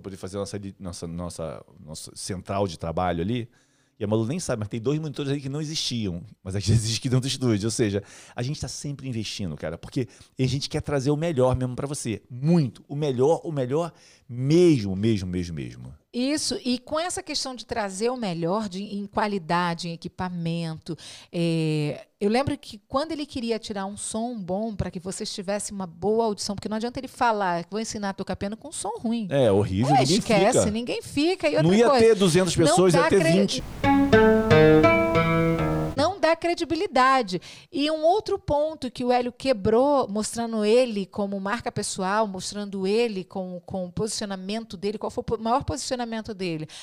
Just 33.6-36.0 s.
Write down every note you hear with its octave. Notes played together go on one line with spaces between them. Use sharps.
C#4
A3
D#3
E4
E3
D#2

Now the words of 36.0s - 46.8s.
Não dá credibilidade. E um outro ponto que o Hélio quebrou, mostrando ele como marca pessoal, mostrando ele com, com o posicionamento dele, qual foi o maior posicionamento dele?